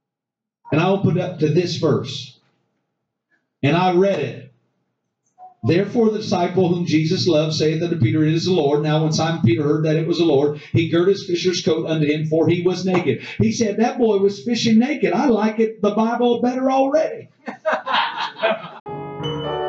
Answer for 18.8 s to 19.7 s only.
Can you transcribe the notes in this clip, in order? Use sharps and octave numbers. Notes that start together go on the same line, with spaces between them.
G1 G#4
D2 A#4 F#7
F#4 A4 D5